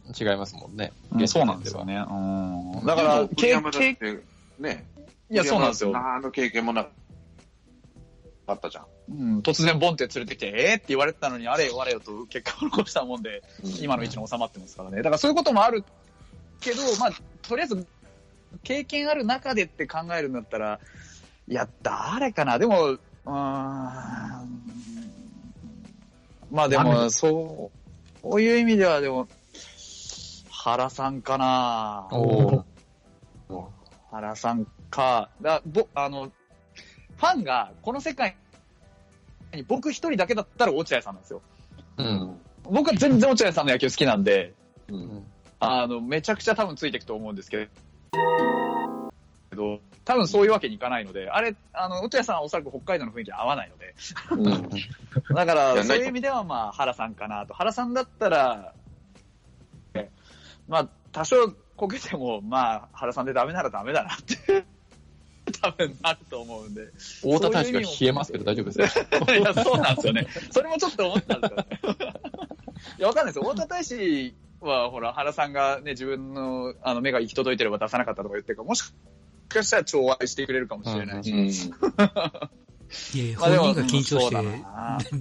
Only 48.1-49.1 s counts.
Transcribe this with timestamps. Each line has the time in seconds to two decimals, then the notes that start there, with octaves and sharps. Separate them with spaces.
48.13 E3 G4 G#4 A#5
48.38 A#3 C4 E4 G4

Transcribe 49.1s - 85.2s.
ど、多分そういうわけにいかないので、あれ、あの、落合さんはおそらく北海道の雰囲気合わないので、うん。だから、そういう意味ではまあ、原さんかなと。原さんだったら、えまあ、多少こけても、まあ、原さんでダメならダメだなって、多分なると思うんで。太田大使が冷えますけど大丈夫ですか？いや、そうなんですよね。それもちょっと思ったんですよね。いや、わかんないですよ。太田大使は、ほら、原さんがね、自分の、あの、目が行き届いてれば出さなかったとか言ってるから、もしかしたら寵愛してくれるかもしれないし。うん。いやいや、まあでも本人が緊張して、そうだな